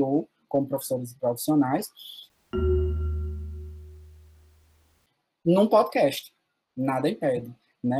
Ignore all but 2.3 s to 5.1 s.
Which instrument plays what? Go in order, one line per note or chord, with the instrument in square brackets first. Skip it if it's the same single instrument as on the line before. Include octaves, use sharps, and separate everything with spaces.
[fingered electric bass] D#2 G#3 A#3 [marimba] F#4